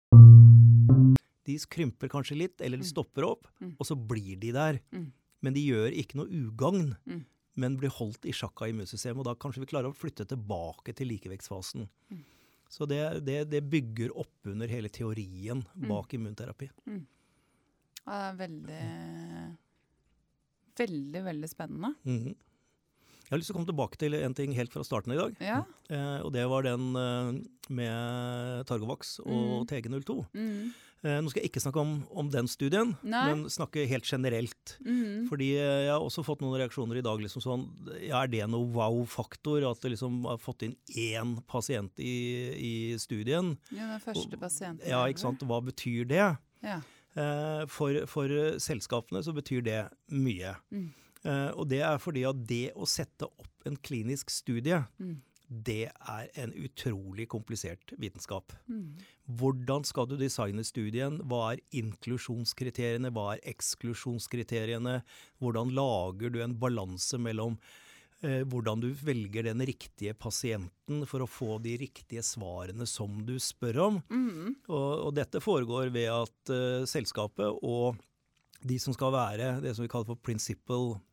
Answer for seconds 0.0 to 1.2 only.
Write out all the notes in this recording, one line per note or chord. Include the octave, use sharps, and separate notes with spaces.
A#2
C3